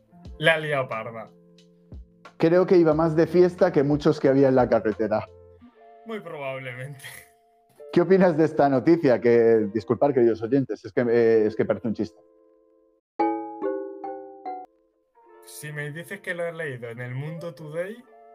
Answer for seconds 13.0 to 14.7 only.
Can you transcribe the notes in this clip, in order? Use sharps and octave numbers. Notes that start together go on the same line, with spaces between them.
E4 A4 C#5 G#5
D#4 G4 C5
D#4 G4 C5 G5
D4 F#4 B4 F#5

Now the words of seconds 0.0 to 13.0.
la ha liado parda. Creo que iba más de fiesta que muchos que había en la carretera. Muy probablemente. ¿Qué opinas de esta noticia? Que, disculpar, queridos oyentes, es que, eh, es que parece un chiste.